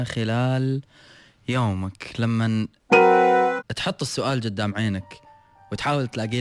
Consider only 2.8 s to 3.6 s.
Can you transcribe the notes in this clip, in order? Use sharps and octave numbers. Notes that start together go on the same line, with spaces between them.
F#3 C4 A#4 B4 F#5 D#7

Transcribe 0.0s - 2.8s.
خلال يومك؟ لما